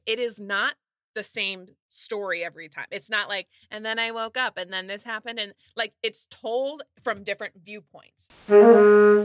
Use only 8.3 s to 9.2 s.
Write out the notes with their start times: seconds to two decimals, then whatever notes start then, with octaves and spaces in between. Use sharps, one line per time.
8.50 G#3
8.62 A#3
8.73 G#3